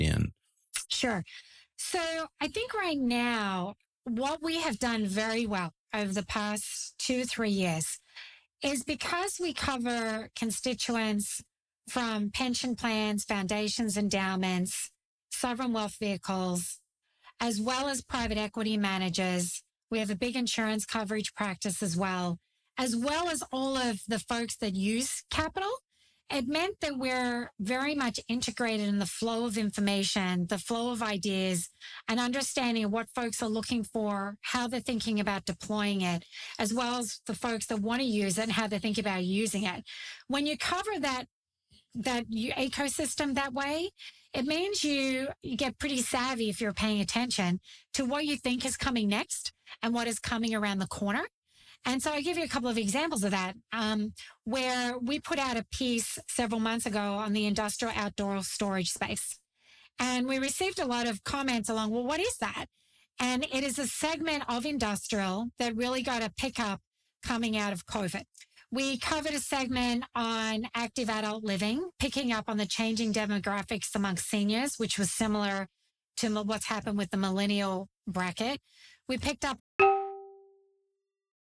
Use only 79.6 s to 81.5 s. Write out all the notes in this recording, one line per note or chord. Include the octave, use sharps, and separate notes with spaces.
G4 G5